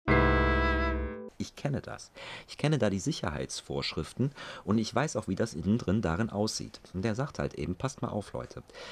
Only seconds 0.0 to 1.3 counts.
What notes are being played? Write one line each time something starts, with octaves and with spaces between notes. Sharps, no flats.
C2 G#2 A3 E4 G4 B4 B6 C7